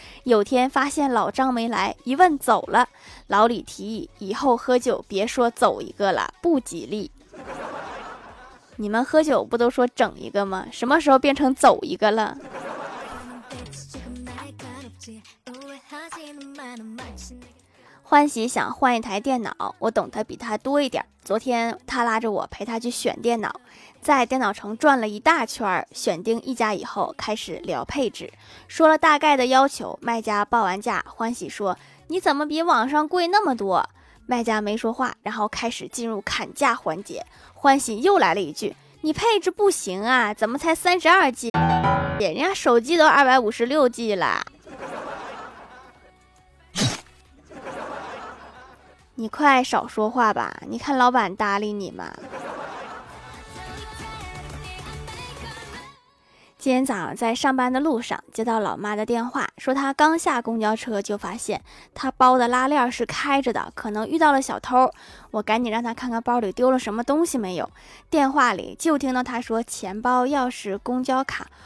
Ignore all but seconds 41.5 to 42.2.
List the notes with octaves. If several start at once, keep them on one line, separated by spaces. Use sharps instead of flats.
E2 A5
G5
F#5 A5
F#1 G5 B5